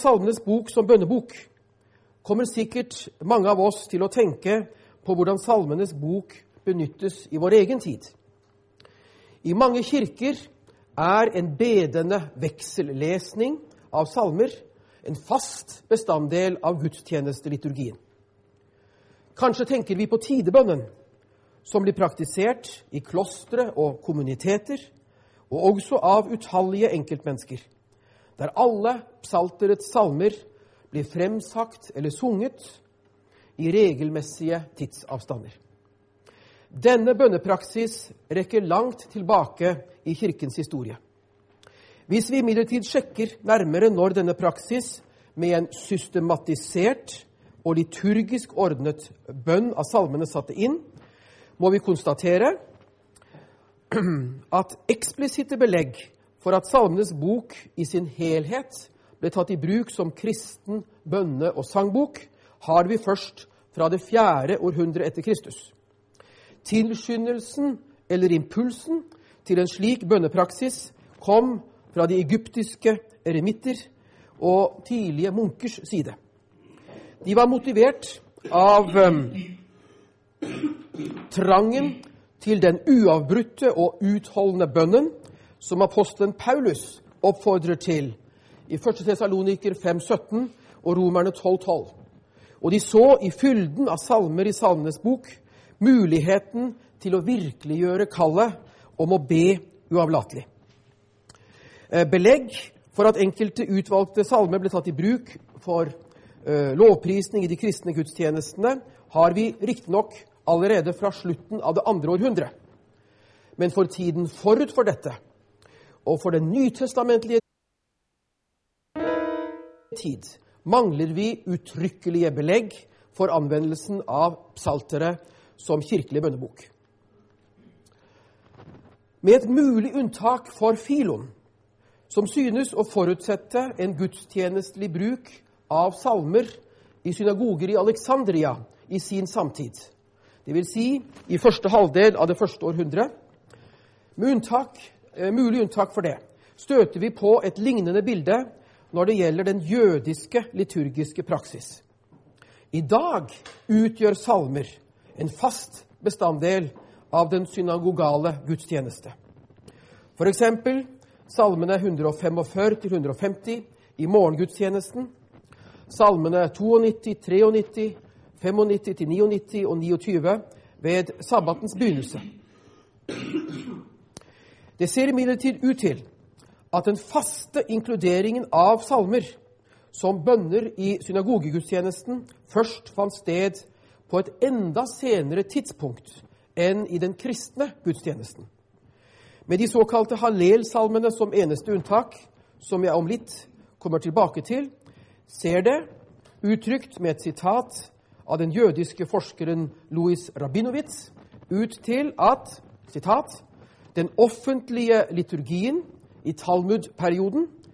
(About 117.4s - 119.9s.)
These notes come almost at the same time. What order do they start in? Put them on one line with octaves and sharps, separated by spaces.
D#4 E4 A#4 B4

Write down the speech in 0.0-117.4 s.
Salmenes bok som bønnebok, kommer sikkert mange av oss til å tenke på hvordan Salmenes bok benyttes i vår egen tid. I mange kirker er en bedende veksellesning av salmer en fast bestanddel av gudstjenesteliturgien. Kanskje tenker vi på tidebønnen, som blir praktisert i klostre og kommuniteter, og også av utallige enkeltmennesker, der alle psalterets salmer blir fremsagt eller sunget i regelmessige tidsavstander. Denne bønnepraksis rekker langt tilbake i Kirkens historie. Hvis vi imidlertid sjekker nærmere når denne praksis med en systematisert og liturgisk ordnet bønn av salmene satte inn, må vi konstatere at eksplisitte belegg for at Salmenes bok i sin helhet ble tatt i bruk som kristen bønne- og sangbok, har vi først fra det fjerde århundre etter Kristus. Tilskyndelsen eller impulsen til en slik bønnepraksis kom fra de egyptiske eremitter og tidlige munkers side. De var motivert av um, trangen til den uavbrutte og utholdende bønnen som apostelen Paulus oppfordrer til i 1. Tesaloniker 5,17 og Romerne 12,12. Og de så i fylden av salmer i Salmenes bok muligheten til å virkeliggjøre kallet om å be uavlatelig. Eh, belegg for at enkelte utvalgte salmer ble tatt i bruk for Eh, lovprisning i de kristne gudstjenestene har vi riktignok allerede fra slutten av det andre århundret. Men for tiden forut for dette, og for den nytestamentlige